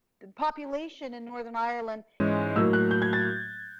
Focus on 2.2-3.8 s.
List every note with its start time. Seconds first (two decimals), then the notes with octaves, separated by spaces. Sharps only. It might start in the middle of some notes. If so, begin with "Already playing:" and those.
Already playing: G#2 E3 G#3 C#4
2.56 A2 F#3 A#3 E6
2.73 F#6
2.91 G6
3.02 G#6
3.13 A6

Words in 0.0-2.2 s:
the population in Northern Ireland